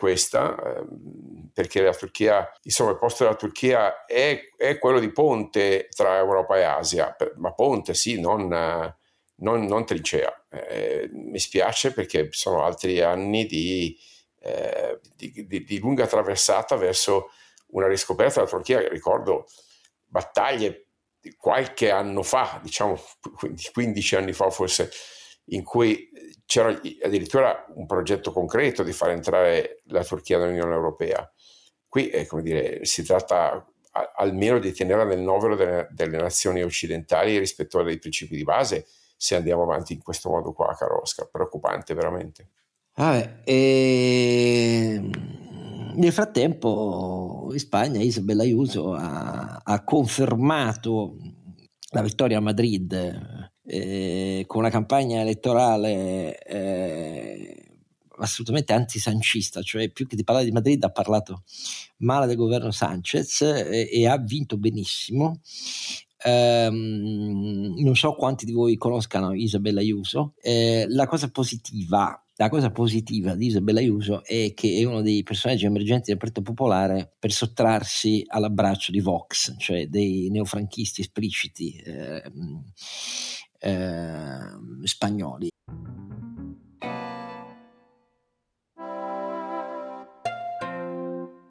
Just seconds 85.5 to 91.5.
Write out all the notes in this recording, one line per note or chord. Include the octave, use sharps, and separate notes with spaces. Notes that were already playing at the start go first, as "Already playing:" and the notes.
A#1 D#2 E3
F#2 B2
G2
C2 A#2 G#3
A#3
D#2 G3 C#4
C2 F#3 A#3 B4 D#5 F#5 A5
G3 C4 E4
F5
F3 C4